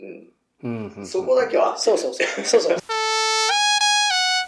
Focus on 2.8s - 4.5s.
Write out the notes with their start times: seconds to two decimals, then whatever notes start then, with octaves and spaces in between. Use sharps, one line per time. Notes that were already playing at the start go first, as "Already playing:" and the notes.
2.90 A4
3.51 G#5
3.81 G#5
4.10 F#5